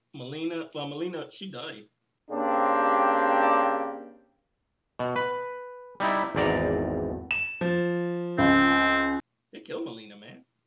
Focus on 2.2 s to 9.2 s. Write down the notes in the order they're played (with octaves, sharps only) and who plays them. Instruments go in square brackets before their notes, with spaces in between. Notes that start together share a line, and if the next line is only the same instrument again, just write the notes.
[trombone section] C#3 A#3 C4 D4 G4
[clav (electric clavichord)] B2
B4
G3 D#4 E4
G#1 E2 D5 A#5
[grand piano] E7
F3
[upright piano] C#2 [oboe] C4